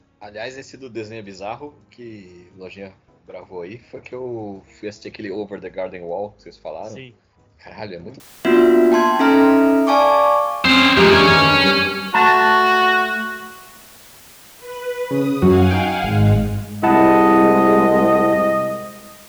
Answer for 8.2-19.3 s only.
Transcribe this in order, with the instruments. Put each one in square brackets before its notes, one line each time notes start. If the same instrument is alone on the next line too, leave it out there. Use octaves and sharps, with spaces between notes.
[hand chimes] A#3 B3 D4 F4 F#4 E5
G5 A5 C6 G#6
C#4 D#4 A4 E5 A#5 F6
D5 F5 G#5 A5 C#6 D6
[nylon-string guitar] C4 [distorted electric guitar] C#4 C5
[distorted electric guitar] F3 A#3 [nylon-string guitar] G#3 G4 E5
[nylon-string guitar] E3 D4 [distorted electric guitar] C#5 G#5
[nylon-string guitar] D#3
D4 B4
G3 B4
[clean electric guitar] A3 A5 [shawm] F#4
[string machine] B4
[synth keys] C#3 [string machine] D#6
[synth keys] F#2 F#3 F#4 [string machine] F5 F#5 G#5
[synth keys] D#4 G5
[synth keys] G#1 [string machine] G#2 G#3
[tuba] C2 [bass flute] G#3 [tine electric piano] E4 F#5 A5 [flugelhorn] D#5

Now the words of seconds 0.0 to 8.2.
Aliás, esse do desenho bizarro que Lojinha gravou aí foi que eu fui assistir aquele Over the Garden Wall que vocês falaram. Sim. Caralho, é muito,